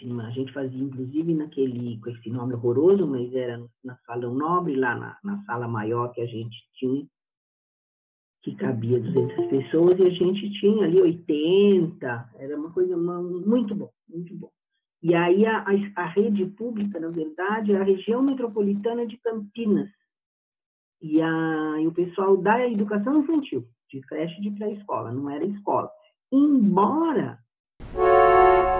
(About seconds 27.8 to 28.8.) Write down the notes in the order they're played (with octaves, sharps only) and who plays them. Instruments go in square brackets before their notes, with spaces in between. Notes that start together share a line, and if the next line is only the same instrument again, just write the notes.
[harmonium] F4 F#4 A4 C#5